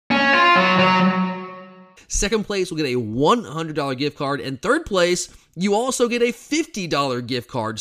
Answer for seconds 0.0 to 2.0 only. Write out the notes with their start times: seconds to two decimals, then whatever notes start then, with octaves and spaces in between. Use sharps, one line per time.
0.11 C#4
0.33 F4
0.56 F#3
0.79 F#3